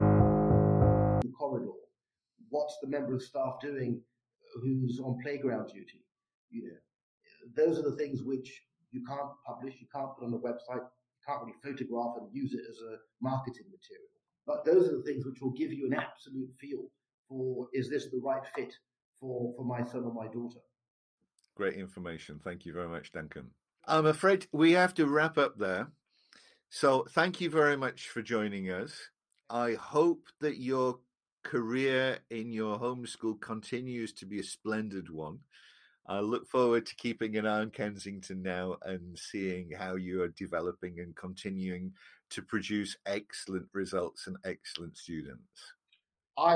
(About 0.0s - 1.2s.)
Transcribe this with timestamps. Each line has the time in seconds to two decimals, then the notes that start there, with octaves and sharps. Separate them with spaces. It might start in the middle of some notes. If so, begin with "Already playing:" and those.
Already playing: G#1 G#2
0.20 G#1
0.50 G#1
0.82 G#1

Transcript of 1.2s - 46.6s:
the corridor. What's the member of staff doing who's on playground duty? You know, those are the things which you can't publish, you can't put on the website, you can't really photograph and use it as a marketing material. But those are the things which will give you an absolute feel for is this the right fit for, for my son or my daughter. Great information. Thank you very much, Duncan. I'm afraid we have to wrap up there. So thank you very much for joining us. I hope that your career in your homeschool continues to be a splendid one. I look forward to keeping an eye on Kensington now and seeing how you are developing and continuing to produce excellent results and excellent students. I